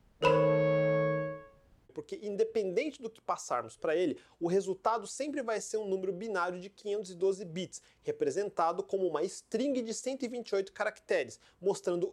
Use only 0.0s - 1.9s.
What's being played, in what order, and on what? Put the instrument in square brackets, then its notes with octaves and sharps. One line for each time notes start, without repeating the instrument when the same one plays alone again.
[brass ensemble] D#3 A3 C#5 [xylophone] A#4 C5 B5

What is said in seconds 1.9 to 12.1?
porque, independente do que passarmos para ele, o resultado sempre vai ser um número binário de 512 bits, representado como uma string de 128 caracteres, mostrando